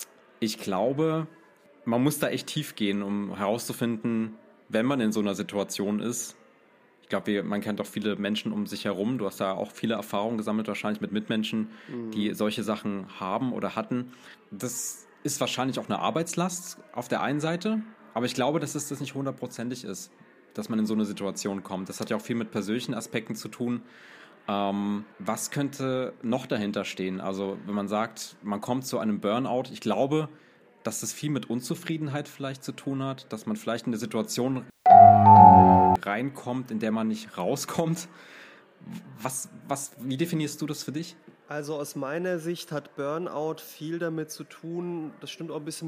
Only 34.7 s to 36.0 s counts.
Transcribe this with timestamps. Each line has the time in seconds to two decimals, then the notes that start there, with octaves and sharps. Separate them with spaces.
34.86 F#5
34.90 G#2 F5 G5
35.26 A5
35.36 F#2 F#5 G#5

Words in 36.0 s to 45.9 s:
reinkommt, in der man nicht rauskommt. Was, was, wie definierst du das für dich? Also aus meiner Sicht hat Burnout viel damit zu tun, das stimmt auch ein bisschen